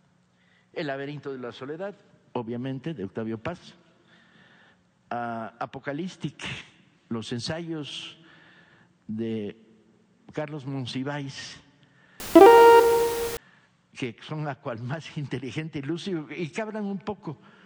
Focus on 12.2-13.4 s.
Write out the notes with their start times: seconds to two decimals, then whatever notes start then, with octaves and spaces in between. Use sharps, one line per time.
12.35 E4
12.41 G4
12.46 A#4